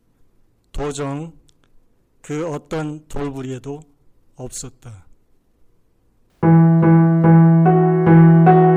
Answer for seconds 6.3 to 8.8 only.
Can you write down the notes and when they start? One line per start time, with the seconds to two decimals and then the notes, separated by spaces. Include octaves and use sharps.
6.43 E3
6.82 E3
7.24 E3
7.66 F#4
8.06 E3
8.46 F#4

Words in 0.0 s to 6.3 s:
도정 그 어떤 돌부리에도 없었다.